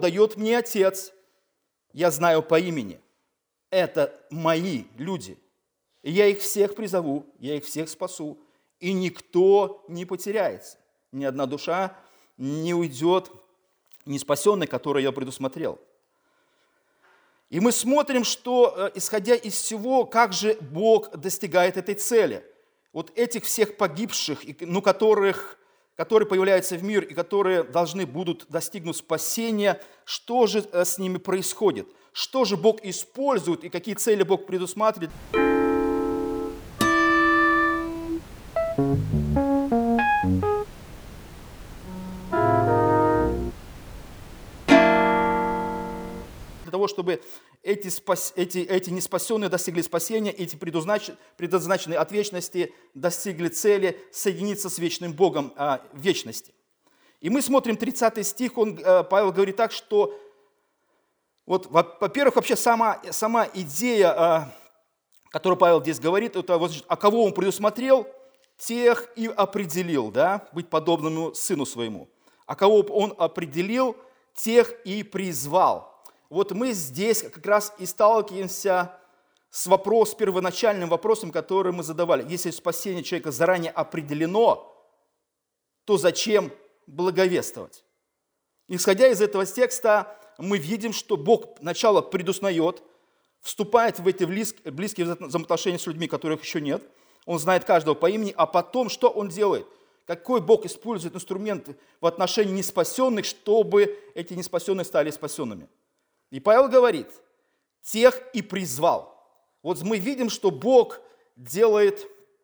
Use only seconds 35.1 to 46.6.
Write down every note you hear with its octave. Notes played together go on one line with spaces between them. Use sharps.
C#4 D#4 F4 A4
E4 D5
E5
C#3
G#1
D2
C#4
A#3
G#5
F#2
G#4
F#3
A2 C3 E4 F4 G#4
D#3 D#4
B1
F#3 A#3 D4 E4